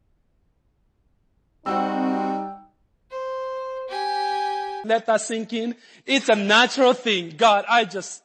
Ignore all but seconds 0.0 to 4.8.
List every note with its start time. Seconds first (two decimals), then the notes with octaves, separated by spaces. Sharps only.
1.66 G3 C4 D#4 F#4 F#5 G5 E6
3.11 C5
3.89 G4 G#5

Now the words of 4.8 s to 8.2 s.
let that sink in, it's a natural thing. God, I just,